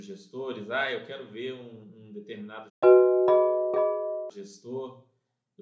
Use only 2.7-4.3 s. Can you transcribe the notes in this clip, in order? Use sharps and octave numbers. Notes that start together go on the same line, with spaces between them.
F#4 B4 D#5 G#5
G#4 D#5 B5
G#4 D#5 B5